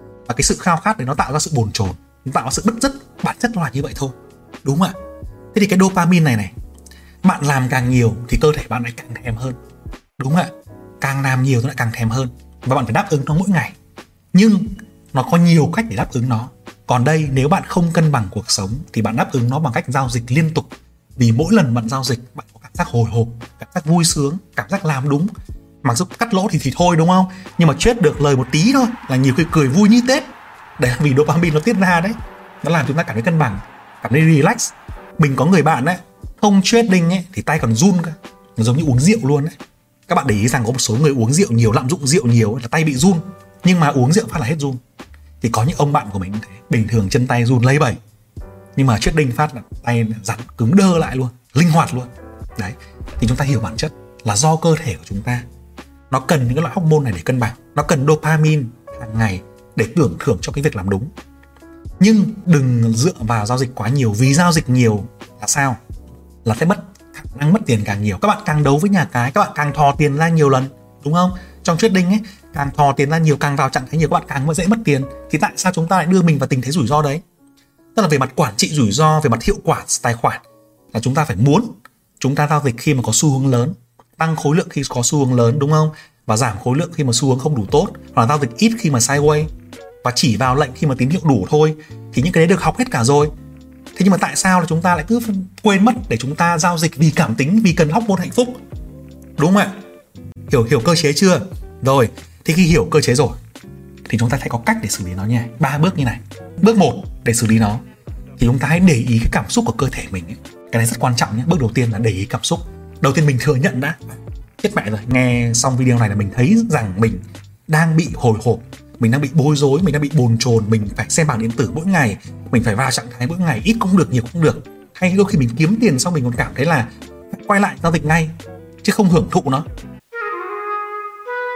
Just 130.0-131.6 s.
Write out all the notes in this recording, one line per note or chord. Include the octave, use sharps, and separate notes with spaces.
A#4
G#4
F4
F#4
G#4
B4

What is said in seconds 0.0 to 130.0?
Và cái sự khao khát đấy nó tạo ra sự bồn chồn, nó tạo ra sự bứt rứt bản chất là như vậy thôi, đúng không ạ? Thế thì cái dopamine này này bạn làm càng nhiều thì cơ thể bạn lại càng thèm hơn. Đúng không ạ? Càng làm nhiều nó lại càng thèm hơn. Và bạn phải đáp ứng nó mỗi ngày. Nhưng nó có nhiều cách để đáp ứng nó. Còn đây, nếu bạn không cân bằng cuộc sống thì bạn đáp ứng nó bằng cách giao dịch liên tục. Vì mỗi lần bạn giao dịch, bạn có cảm giác hồi hộp, cảm giác vui sướng, cảm giác làm đúng. Mặc dù cắt lỗ thì thì thôi, đúng không? Nhưng mà chết được lời một tí thôi là nhiều khi cười vui như tết. Để vì dopamine nó tiết ra đấy. Nó làm chúng ta cảm thấy cân bằng, cảm thấy relax. Mình có người bạn đấy không trading ấy, thì tay còn run cơ. Nó giống như uống rượu luôn đấy các bạn để ý rằng có một số người uống rượu nhiều, lạm dụng rượu nhiều là tay bị run. Nhưng mà uống rượu phát là hết run. Thì có những ông bạn của mình thế, bình thường chân tay run lấy bẩy. Nhưng mà trading đinh phát là tay rắn cứng đơ lại luôn, linh hoạt luôn. Đấy, thì chúng ta hiểu bản chất là do cơ thể của chúng ta. Nó cần những cái loại hormone này để cân bằng. Nó cần dopamine hàng ngày để tưởng thưởng cho cái việc làm đúng. Nhưng đừng dựa vào giao dịch quá nhiều, vì giao dịch nhiều là sao? Là sẽ mất khả năng mất tiền càng nhiều. Các bạn càng đấu với nhà cái, các bạn càng thò tiền ra nhiều lần, đúng không? Trong trading ấy, càng thò tiền ra nhiều, càng vào trạng thái nhiều, các bạn càng dễ mất tiền. Thì tại sao chúng ta lại đưa mình vào tình thế rủi ro đấy? Tức là về mặt quản trị rủi ro, về mặt hiệu quả tài khoản, là chúng ta phải muốn chúng ta giao dịch khi mà có xu hướng lớn, tăng khối lượng khi có xu hướng lớn, đúng không? Và giảm khối lượng khi mà xu hướng không đủ tốt, hoặc là giao dịch ít khi mà sideways, và chỉ vào lệnh khi mà tín hiệu đủ thôi. Thì những cái đấy được học hết cả rồi thế nhưng mà tại sao là chúng ta lại cứ quên mất để chúng ta giao dịch vì cảm tính, vì cần hóc môn hạnh phúc? Đúng không ạ? Hiểu hiểu cơ chế chưa? Rồi thì khi hiểu cơ chế rồi, thì chúng ta sẽ có cách để xử lý nó nha. Ba bước như này. Bước một, để xử lý nó. Thì chúng ta hãy để ý cái cảm xúc của cơ thể mình ấy. cái này rất quan trọng nhé. Bước đầu tiên là để ý cảm xúc. Đầu tiên mình thừa nhận đã. Chết mẹ rồi. Nghe xong video này là mình thấy rằng mình đang bị hồi hộp mình đang bị bối rối mình đang bị bồn chồn mình phải xem bảng điện tử mỗi ngày. Mình phải vào trạng thái mỗi ngày ít cũng được nhiều cũng được. Hay đôi khi mình kiếm tiền xong mình còn cảm thấy là quay lại giao dịch ngay chứ không hưởng thụ nó.